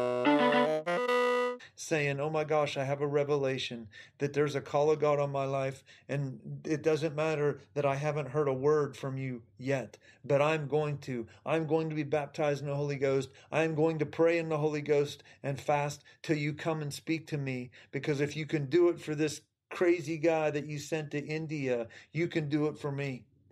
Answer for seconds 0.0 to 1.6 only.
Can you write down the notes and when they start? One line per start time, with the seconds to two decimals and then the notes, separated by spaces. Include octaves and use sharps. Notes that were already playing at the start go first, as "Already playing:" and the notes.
Already playing: B2
0.26 D3 D4
0.40 B3
0.54 B3
0.66 D#3
0.87 F3
0.98 B3
1.08 B3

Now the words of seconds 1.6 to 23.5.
saying, Oh my gosh, I have a revelation that there's a call of God on my life, and it doesn't matter that I haven't heard a word from you yet, but I'm going to. I'm going to be baptized in the Holy Ghost. I'm going to pray in the Holy Ghost and fast till you come and speak to me, because if you can do it for this crazy guy that you sent to India, you can do it for me.